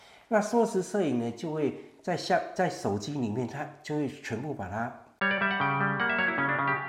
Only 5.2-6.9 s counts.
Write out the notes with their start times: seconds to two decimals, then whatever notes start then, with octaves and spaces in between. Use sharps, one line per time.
5.21 G3 C#5
5.31 D5
5.41 G3 E5
5.51 F#5
5.60 C#3 G5
5.81 G3
6.00 A#3 F#5
6.10 E5
6.18 F#3 C#5
6.28 E4
6.38 C#3 C#4
6.49 D4
6.59 C#3
6.68 G4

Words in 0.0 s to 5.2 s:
那缩时摄影呢，就会在相在手机里面，它就会全部把它